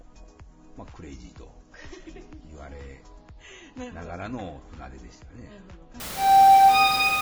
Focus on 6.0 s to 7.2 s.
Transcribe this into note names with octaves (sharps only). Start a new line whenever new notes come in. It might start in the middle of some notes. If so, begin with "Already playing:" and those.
G5
D#6